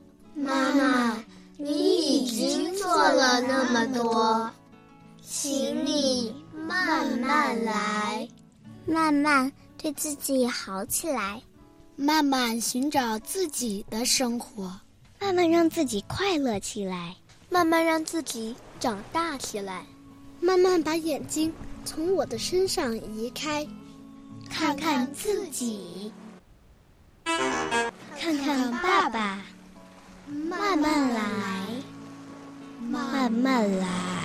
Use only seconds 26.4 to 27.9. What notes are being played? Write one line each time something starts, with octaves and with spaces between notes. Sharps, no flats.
E4
C3
D#2
A#3